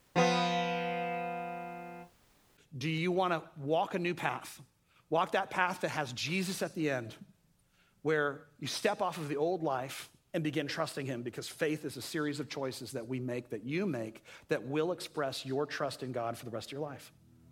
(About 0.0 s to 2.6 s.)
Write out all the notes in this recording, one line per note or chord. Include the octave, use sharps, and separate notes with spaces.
F3 B3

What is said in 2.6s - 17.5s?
do you want to walk a new path? Walk that path that has Jesus at the end, where you step off of the old life and begin trusting Him because faith is a series of choices that we make, that you make, that will express your trust in God for the rest of your life.